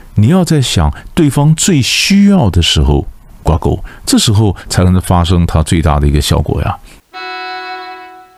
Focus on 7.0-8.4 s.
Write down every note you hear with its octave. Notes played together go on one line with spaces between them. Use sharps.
E4 F#4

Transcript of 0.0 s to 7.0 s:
你要在想对方最需要的时候挂钩，这时候才能发生它最大的一个效果呀，